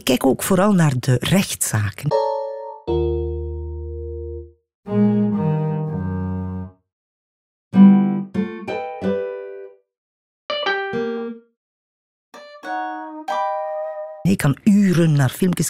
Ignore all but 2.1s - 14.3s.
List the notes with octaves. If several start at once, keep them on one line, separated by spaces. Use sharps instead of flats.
A4 C#5 D5 A5 A#5
D#2 F4 A#4
A#2 G#3
G2 D#3
F#2
D3 G3 B3 E4 F4
A3 F4
A4 B4 D#5 G5 A5
G4 B4 D5 E5
D5
G4 G5
A#3
D5
D#4 C#5 F#5
D#5 G5 B5 D6